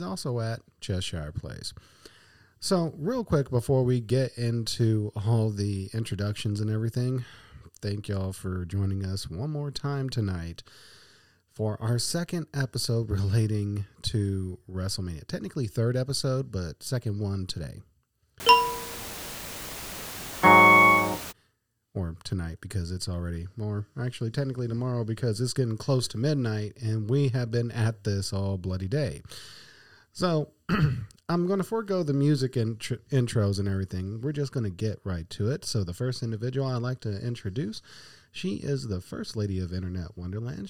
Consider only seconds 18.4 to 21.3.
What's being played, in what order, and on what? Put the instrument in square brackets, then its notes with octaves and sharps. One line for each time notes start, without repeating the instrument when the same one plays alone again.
[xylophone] A#4 B5
[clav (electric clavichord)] G#2 F#3 [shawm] C#6